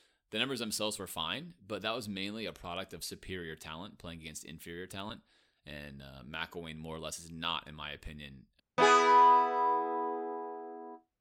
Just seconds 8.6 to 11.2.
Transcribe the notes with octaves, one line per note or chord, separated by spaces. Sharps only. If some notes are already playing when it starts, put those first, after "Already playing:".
B3 E4 G#4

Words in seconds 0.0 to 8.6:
The numbers themselves were fine, but that was mainly a product of superior talent playing against inferior talent. And uh, McElwain, more or less, is not, in my opinion,